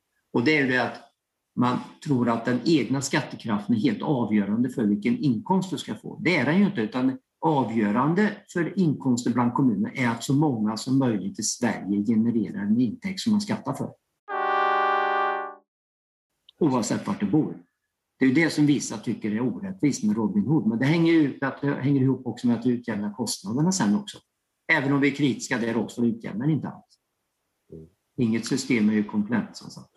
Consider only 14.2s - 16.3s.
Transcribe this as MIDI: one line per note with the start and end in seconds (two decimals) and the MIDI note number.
14.30 15.56 56
14.30 15.56 62
14.30 15.56 66
14.30 15.56 67